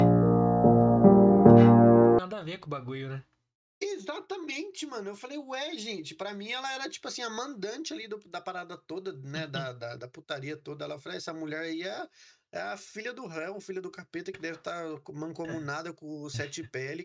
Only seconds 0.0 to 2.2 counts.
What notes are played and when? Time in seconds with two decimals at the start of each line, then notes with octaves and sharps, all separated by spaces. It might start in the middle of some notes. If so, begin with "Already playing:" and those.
Already playing: A#1
0.22 A#3
0.64 A#2
1.04 G3
1.45 A#2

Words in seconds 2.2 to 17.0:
nada a ver com o bagulho, né? Exatamente, mano. Eu falei, ué, gente, pra mim ela era tipo assim, a mandante ali do- da parada toda, né? Da, da, da putaria toda. Ela falou, essa mulher aí é, é a filha do réu, filha do capeta que deve estar mancomunada com o sete pele,